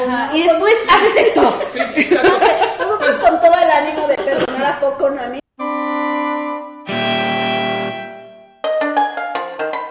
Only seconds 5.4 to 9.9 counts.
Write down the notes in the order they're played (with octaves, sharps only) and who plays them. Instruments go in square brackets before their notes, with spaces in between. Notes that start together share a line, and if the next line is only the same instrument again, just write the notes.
[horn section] C4 D4 D5 B5
[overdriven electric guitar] A#2 G3 [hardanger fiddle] E5 G5
[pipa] D#5
D4
G#5
F5
F3
D#3
B5